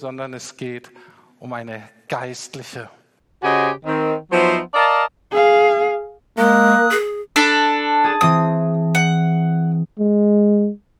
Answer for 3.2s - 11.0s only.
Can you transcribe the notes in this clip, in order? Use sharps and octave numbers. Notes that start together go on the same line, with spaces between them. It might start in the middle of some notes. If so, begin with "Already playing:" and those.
C#3 F#4 G4 C5 D#5 G#5
D#3 C4
F3 F#3 B3 D#4 C5 E5
A#4 D5 D#5 F5 A5
G#4 F5
G#3 A#3 A#4 D#6 F#6
G#4
D4 A4 B5
G#4 A5 D#6
E3 C4 C6 D#6
F#5
G#3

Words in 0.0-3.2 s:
sondern es geht um eine geistliche